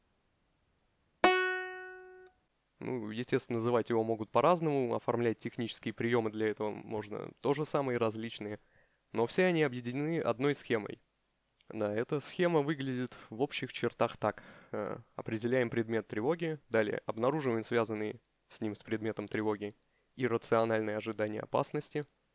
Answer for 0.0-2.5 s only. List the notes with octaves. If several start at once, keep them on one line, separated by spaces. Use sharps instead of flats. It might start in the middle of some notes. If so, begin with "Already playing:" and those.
F#4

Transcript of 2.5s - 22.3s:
Ну, естественно, называть его могут по-разному, оформлять технические приемы для этого можно тоже самые различные, но все они объединены одной схемой да, эта схема выглядит в общих чертах так. Э, определяем предмет тревоги, далее обнаруживаем связанные с ним с предметом тревоги иррациональные ожидания опасности,